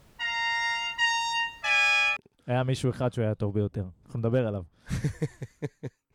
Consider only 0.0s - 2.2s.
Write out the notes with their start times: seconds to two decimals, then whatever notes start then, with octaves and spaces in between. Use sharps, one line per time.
0.20 F5 A#5
0.97 A#5
1.64 D5 E5 G#5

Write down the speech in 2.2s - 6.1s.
היה מישהו אחד שהוא היה טוב ביותר, אנחנו נדבר עליו.